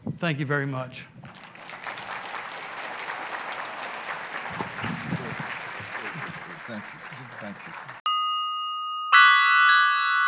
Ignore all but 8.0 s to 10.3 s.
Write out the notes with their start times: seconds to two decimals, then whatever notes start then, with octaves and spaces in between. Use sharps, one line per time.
8.06 D#6
9.12 C#6 D6 E6 F#6 G#6 B6
9.69 G#6